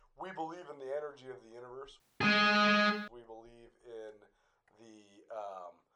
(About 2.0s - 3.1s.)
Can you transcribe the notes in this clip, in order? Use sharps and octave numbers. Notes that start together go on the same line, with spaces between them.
G#3 G#4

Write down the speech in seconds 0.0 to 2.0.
we believe in the energy of the universe.